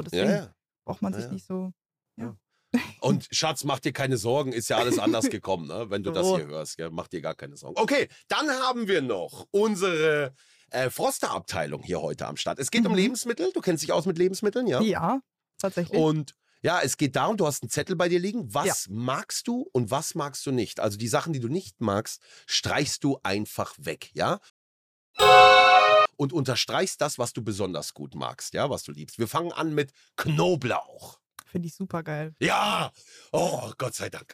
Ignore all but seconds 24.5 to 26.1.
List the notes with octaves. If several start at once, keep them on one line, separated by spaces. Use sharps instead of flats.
G#4 C5 F#5 C#6 E6
D#5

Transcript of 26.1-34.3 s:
Und unterstreichst das, was du besonders gut magst, ja, was du liebst. Wir fangen an mit Knoblauch. Finde ich super geil. Ja! Oh, Gott sei Dank.